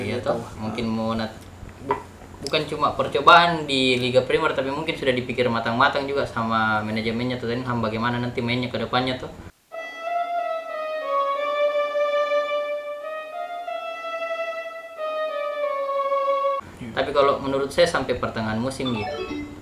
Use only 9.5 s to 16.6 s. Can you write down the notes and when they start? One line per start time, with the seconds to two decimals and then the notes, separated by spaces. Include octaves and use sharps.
9.74 E5
10.06 F5
10.38 E5
10.71 D#5
11.04 C#5
11.37 D5
11.70 D5
13.01 D#5
13.34 F5
13.67 E5
14.97 D#5
15.31 D5
15.63 C#5